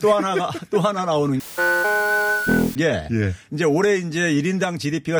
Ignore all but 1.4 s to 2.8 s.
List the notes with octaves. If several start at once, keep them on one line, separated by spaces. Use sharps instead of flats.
F3 F#6
G#3
E1